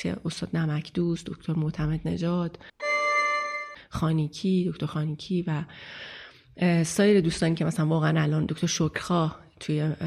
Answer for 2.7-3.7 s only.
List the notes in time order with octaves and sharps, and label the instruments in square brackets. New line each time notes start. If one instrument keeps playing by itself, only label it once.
[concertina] D5 [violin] C7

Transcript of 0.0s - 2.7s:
استاد نمک دوست دکتر معتمد نجات